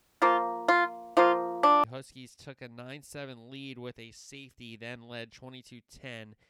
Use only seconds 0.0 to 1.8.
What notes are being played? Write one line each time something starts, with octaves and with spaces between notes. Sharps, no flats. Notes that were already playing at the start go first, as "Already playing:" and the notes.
F3 A#3 F4
F4
F3 A#3 F4
D4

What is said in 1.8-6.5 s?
Huskies took a 9 7 lead with a safety, then led 22 10